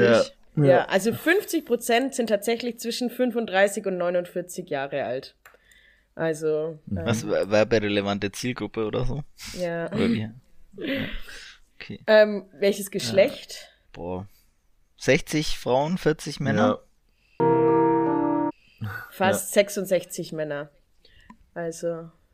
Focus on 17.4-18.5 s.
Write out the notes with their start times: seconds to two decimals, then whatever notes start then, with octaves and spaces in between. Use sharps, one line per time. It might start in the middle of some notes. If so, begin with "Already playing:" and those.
Already playing: C3 E3 A#3 A#4
17.68 G4
18.06 D4